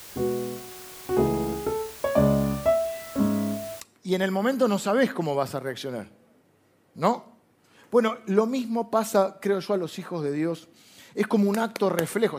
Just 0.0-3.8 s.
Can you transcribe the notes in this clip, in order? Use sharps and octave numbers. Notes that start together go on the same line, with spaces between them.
B2 G#3 B3 F#4
F#4
C#2 C#3 E3 A3 G#4
A4
C#5
C#2 C#3 G#3 D5
E5
G#2 G#3 C#4